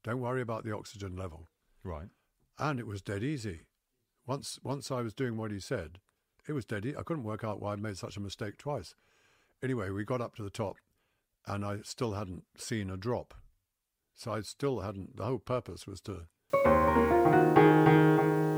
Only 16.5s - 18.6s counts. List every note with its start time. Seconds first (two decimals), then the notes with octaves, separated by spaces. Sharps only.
16.53 C#5
16.64 D#2 C5
16.87 A#4
16.95 A#3
17.11 F4
17.25 D#3
17.33 F#4
17.56 D#3 G#4
17.86 D#3
18.17 D#3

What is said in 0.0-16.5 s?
Don't worry about the oxygen level. Right. And it was dead easy. Once once I was doing what he said, it was dead. I couldn't work out why I made such a mistake twice. Anyway, we got up to the top and I still hadn't seen a drop. So I still hadn't the whole purpose was to